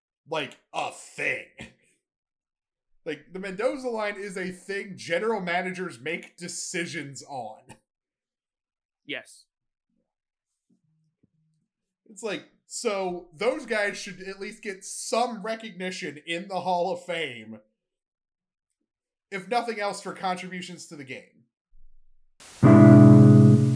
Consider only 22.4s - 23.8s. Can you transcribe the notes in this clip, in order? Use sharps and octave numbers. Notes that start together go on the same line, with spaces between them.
A2 C3 G#3 D4 E4 E5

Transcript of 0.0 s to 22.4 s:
like a thing. like the Mendoza line is a thing general managers make decisions on. Yes. It's like so those guys should at least get some recognition in the Hall of Fame. If nothing else for contributions to the game.